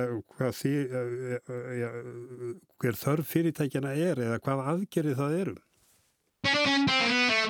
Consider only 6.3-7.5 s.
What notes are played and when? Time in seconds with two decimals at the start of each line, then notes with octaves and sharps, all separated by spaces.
6.45 C#4
6.55 D4
6.66 C#4
6.88 C4
7.01 A#3
7.08 B3
7.29 A3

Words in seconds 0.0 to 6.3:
hvað þið, já, hver þörf fyrirtækina er eða hvað aðgerið það eru?